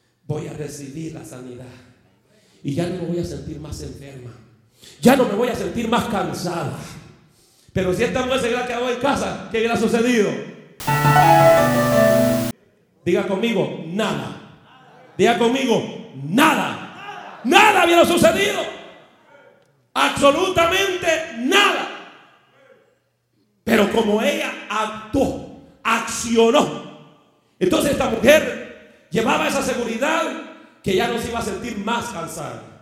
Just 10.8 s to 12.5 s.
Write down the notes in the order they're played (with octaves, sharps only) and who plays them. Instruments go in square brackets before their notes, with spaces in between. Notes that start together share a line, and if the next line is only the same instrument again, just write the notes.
[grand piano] D3 A5
D3 A5
F#5
E4 G#5
D3 E5
B2 D5
B2 D5
A3 D5
B2
A2